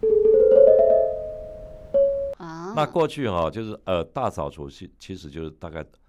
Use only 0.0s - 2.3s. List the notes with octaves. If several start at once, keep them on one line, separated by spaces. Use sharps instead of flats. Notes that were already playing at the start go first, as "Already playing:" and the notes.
A4
G#4
A4
C5
B4
C5
C#5
D#5
E5
D#5
C#5